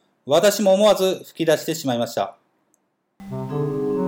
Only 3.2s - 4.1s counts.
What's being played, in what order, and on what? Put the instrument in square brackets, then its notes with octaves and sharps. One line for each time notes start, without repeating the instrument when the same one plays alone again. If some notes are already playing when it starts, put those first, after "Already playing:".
Already playing: [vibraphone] G3
[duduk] C3
[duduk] D3 [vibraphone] C4 D#4 G#4
[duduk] F#3 [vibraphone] C4